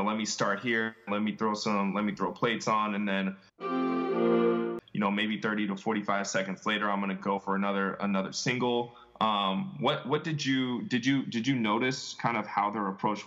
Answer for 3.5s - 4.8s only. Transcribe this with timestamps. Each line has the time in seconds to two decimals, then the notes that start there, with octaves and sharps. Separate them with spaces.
3.62 F3 A3 C4 G4
4.10 F3 A#3 D4